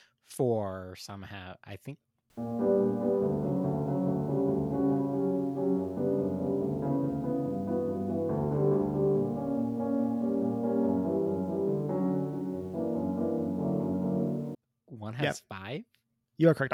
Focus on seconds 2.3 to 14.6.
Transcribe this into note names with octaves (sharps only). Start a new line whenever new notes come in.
A#2
G3 B3 D4
A#2
G3 B3 D4
D2
C#3 F#3
D2
C#3 F#3
D2
C#3 G3 C#4 F#4
D2
C#3 G3 C#4 F#4
C#3
F#3 C#4 G4
C#3
F#3 C#4 G4
F#2
C#3 G3 B3 D4
F#2
C#3 G3 B3 D4
D2
C#3 E3 B3
D2
C#3 E3 B3
G2
E3 B3 F#4
G2
E3 B3 F#4
D2
D3 G3
D2
D3 G3
A#2
A#3 C#4
A#2
A#3 C#4
A#2
G3 A#3 C#4
A#2
G3 A#3 C#4
F#2
E3 G3
F#2
E3 G3
D3
F#3 C#4 F#4
D3
F#3 C#4 F#4
F#2
E3 A#3 D4
F#2
E3 A#3 D4
F#2
D3 F#3 A#3 E4
F#2
D3 F#3 A#3 E4
D3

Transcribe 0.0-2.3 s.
four, some have I think